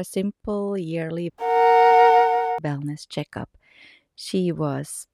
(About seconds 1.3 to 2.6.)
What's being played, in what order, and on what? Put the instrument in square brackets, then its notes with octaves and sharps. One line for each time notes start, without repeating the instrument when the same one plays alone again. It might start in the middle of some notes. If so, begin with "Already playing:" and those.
[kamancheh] A#4 F#5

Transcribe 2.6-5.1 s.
wellness checkup. She was